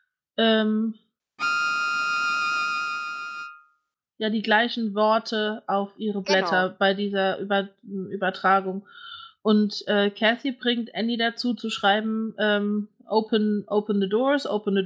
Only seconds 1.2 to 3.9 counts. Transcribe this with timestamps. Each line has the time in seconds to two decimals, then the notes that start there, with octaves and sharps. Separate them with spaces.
1.40 D#6 F6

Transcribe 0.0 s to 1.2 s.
ähm,